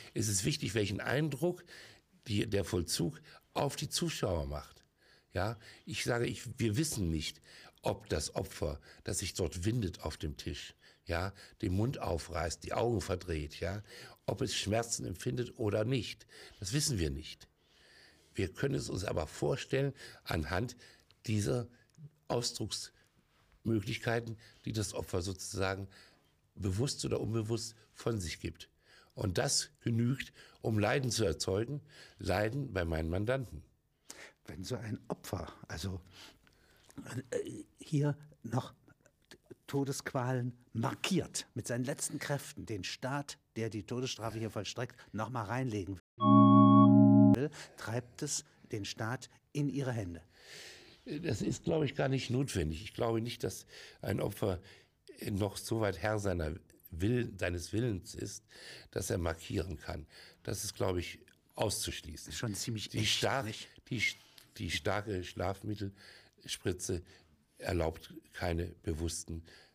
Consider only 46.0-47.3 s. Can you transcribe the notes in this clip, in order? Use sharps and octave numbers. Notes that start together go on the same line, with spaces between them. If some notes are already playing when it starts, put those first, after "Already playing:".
A#2 G#3 C#4 C#6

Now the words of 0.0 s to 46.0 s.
Es ist wichtig, welchen Eindruck die, der Vollzug auf die Zuschauer macht. Ja, ich sage, ich, wir wissen nicht, ob das Opfer, das sich dort windet auf dem Tisch, ja, den Mund aufreißt, die Augen verdreht, ja, ob es Schmerzen empfindet oder nicht. Das wissen wir nicht. Wir können es uns aber vorstellen anhand dieser Ausdrucksmöglichkeiten, die das Opfer sozusagen bewusst oder unbewusst von sich gibt. Und das genügt, um Leiden zu erzeugen, Leiden bei meinen Mandanten. Wenn so ein Opfer, also äh, hier noch Todesqualen markiert mit seinen letzten Kräften den Staat, der die Todesstrafe hier vollstreckt, nochmal reinlegen